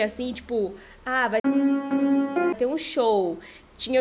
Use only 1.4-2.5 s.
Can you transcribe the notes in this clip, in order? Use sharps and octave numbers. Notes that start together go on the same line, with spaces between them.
C#4
C#4
F4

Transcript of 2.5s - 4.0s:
ter um show tinha